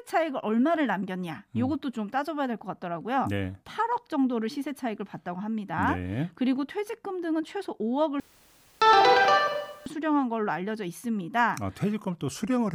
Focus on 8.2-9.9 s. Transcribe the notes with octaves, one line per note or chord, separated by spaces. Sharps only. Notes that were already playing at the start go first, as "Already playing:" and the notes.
A4
G4
B4
G5
D5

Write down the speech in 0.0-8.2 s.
차익을 얼마를 남겼냐. 음. 요것도 좀 따져봐야 될것 같더라고요. 네. 8억 정도를 시세 차익을 봤다고 합니다. 네. 그리고 퇴직금 등은 최소 5억을